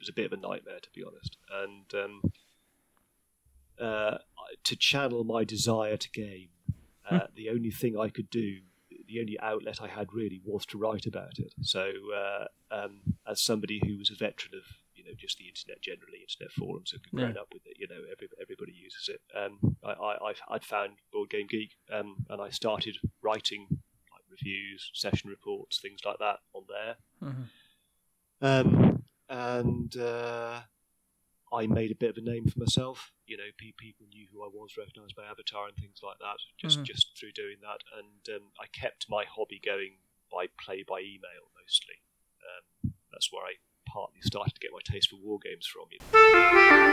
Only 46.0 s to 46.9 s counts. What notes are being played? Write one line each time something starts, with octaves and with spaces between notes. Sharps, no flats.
A4
F4
G4
D4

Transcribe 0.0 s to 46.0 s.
was a bit of a nightmare to be honest. And um, uh, to channel my desire to game, uh, the only thing I could do. The only outlet I had really was to write about it. So, uh, um, as somebody who was a veteran of you know just the internet generally, internet forums, and grown Yeah. up with it, you know every, everybody uses it. Um, I, I, I'd found Board Game Geek, um, and I started writing like reviews, session reports, things like that on there. Mm-hmm. Um, and uh, I made a bit of a name for myself. You know, people knew who I was, recognised by avatar and things like that, just Mhm. just through doing that. And um, I kept my hobby going by play by email mostly. Um, that's where I partly started to get my taste for war games from. You